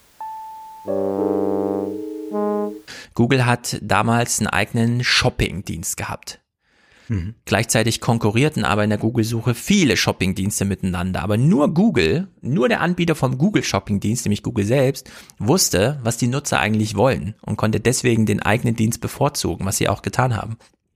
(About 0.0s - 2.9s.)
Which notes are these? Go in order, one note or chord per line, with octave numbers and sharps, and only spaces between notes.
A5
G2 G4 C#5 D5
D#4 G#4 A4
G#3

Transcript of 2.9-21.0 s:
Google hat damals einen eigenen Shopping-Dienst gehabt. Mhm. Gleichzeitig konkurrierten aber in der Google-Suche viele Shopping-Dienste miteinander. Aber nur Google, nur der Anbieter vom Google-Shopping-Dienst, nämlich Google selbst, wusste, was die Nutzer eigentlich wollen und konnte deswegen den eigenen Dienst bevorzugen, was sie auch getan haben.